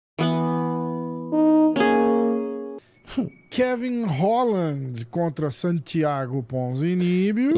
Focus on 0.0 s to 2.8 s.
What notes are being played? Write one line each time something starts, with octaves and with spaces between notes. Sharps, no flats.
E3 B3 F#5
D#4
A#3 C#4 G#4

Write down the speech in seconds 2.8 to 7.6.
Kevin Holland contra Santiago Ponzinibbio.